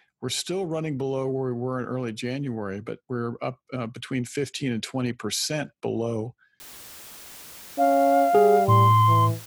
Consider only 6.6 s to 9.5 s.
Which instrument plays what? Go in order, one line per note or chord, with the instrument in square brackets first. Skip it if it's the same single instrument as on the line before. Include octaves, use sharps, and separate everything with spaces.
[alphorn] C#4 [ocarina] F5
[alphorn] G3 [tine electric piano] G#4
[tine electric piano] A2 [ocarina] C6
[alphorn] E3